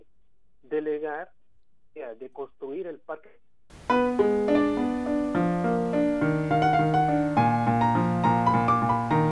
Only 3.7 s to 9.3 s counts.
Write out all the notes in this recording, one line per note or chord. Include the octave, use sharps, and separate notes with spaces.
B3 B4
G#3
D4
D5
B3
D4
F3
A#3
D4
D#3
D#3 F5
F#5
F5
D#3
F#5
D4
A#2 G#5
A#2
A#5
F3
A#2 A#5
B5
A#2
D6
A#2
B5
D#3 A#5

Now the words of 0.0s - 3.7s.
delegar de construir el parque